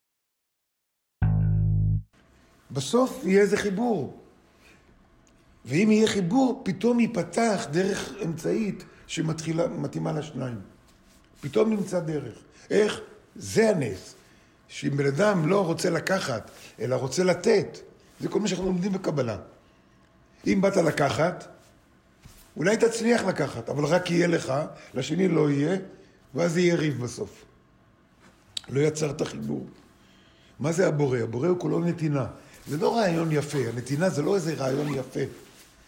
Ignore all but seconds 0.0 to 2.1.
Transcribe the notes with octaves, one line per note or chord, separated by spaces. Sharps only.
G#1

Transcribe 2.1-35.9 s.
בסוף יהיה איזה חיבור. ואם יהיה חיבור, פתאום ייפתח דרך אמצעית שמתחילה, מתאימה לשניים. פתאום נמצא דרך. איך? זה הנס. שאם בן אדם לא רוצה לקחת, אלא רוצה לתת, זה כל מה שאנחנו לומדים בקבלה. אם באת לקחת, אולי תצליח לקחת, אבל רק יהיה לך, לשני לא יהיה, ואז יהיה ריב בסוף. לא יצרת חיבור. מה זה הבורא? הבורא הוא כולו נתינה. זה לא רעיון יפה, הנתינה זה לא איזה רעיון יפה,